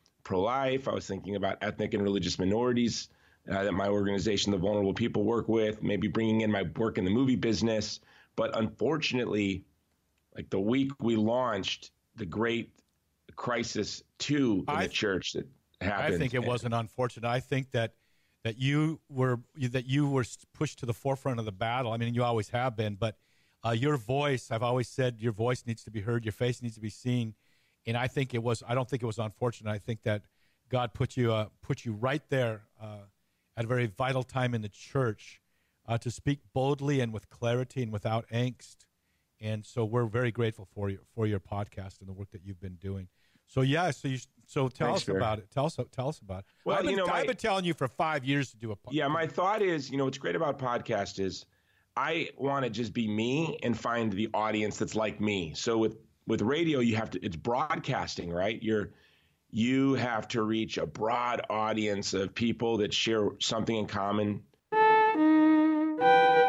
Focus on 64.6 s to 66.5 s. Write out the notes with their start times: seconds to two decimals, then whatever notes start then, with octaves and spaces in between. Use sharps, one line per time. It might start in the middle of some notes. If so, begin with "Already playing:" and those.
64.74 A4
65.17 D#4
66.00 B4 G5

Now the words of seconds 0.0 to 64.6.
pro life, I was thinking about ethnic and religious minorities. Uh, that my organization, the Vulnerable People, work with, maybe bringing in my work in the movie business. But unfortunately, like the week we launched the Great Crisis Two in I, the church that happened. I think it wasn't unfortunate. I think that that you were that you were pushed to the forefront of the battle. I mean, you always have been, but uh, your voice. I've always said your voice needs to be heard. Your face needs to be seen. And I think it was. I don't think it was unfortunate. I think that God put you uh, put you right there uh, at a very vital time in the church uh, to speak boldly and with clarity and without angst. And so we're very grateful for you for your podcast and the work that you've been doing. So yeah, so you so tell Thanks, us Bear. about it. Tell us tell us about it. Well, I've been, you know, my- I've been telling you for five years to do a podcast. Yeah, my thought is, you know, what's great about podcast is I want to just be me and find the audience that's like me. So with with radio, you have to it's broadcasting, right? You're you have to reach a broad audience of people that share something in common.